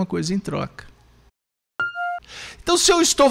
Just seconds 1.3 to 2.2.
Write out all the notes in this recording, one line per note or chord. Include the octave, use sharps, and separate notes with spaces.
F6
F5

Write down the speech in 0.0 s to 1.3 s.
coisa em troca.